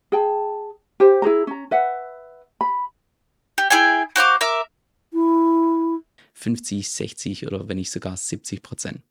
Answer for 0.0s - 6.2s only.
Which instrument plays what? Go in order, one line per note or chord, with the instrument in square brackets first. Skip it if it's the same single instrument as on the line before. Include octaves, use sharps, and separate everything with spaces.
[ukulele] G#4 G5 A5
G4 C5
E4 G#4 C5 A#5
C#4 A#5
B4 E5 F#5
B5
[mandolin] G4
E4 G#4 G5 G#5
F#4 C5 F5 D6
A#4 E5 D6
[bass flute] E4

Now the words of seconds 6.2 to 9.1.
50, 60 oder wenn nicht sogar 70 Prozent.